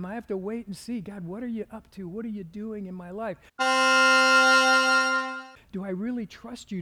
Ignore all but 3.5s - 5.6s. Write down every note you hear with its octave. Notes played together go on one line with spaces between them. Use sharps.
C4 F6